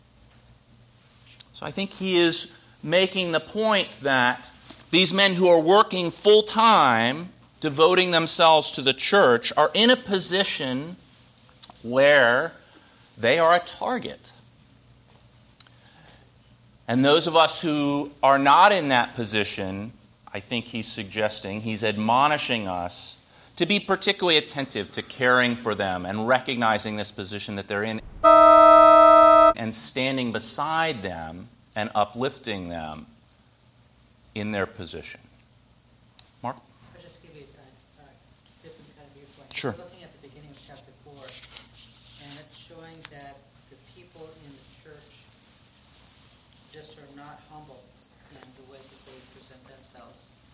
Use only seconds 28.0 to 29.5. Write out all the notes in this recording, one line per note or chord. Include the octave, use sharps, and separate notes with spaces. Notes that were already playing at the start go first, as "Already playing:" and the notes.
D#4 E5 D#6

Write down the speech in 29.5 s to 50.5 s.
and standing beside them and uplifting them in their position. Mark? I'll just give you a, a different kind of viewpoint. Sure. Looking at the beginning of chapter 4, and it's showing that the people in the church just are not humble in the way that they present themselves.